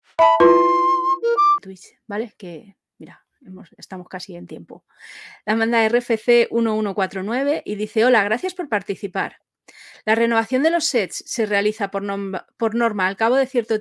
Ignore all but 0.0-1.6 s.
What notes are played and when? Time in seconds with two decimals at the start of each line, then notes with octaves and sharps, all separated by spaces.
0.19 E5 A5 B5
0.40 E4 F4 B4 C6
1.22 A#4
1.37 D6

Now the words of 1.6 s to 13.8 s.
Twitch, ¿vale? Que estamos casi en tiempo. La manda RFC 1149 y dice, hola, gracias por participar. ¿La renovación de los sets se realiza por, por norma al cabo de cierto